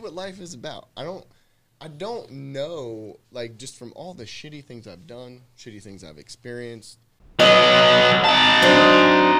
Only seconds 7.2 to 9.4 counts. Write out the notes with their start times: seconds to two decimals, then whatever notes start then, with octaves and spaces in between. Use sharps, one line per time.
7.40 F#3 B3 D#5
8.24 D#4 A5
8.62 F#3 D4 C5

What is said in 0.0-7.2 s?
what life is about. I don't, I don't know, like just from all the shitty things I've done, shitty things I've experienced,